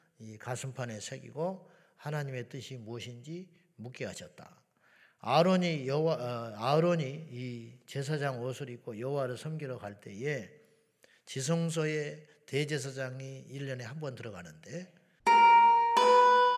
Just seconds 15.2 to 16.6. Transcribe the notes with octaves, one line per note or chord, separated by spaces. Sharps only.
A#4
B4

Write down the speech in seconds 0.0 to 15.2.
이 가슴판에 새기고 하나님의 뜻이 무엇인지 묻게 하셨다. 아론이 여와 어, 아론이 이 제사장 옷을 입고 여호와를 섬기러 갈 때에 지성소에 대제사장이 1년에 한 번 들어가는데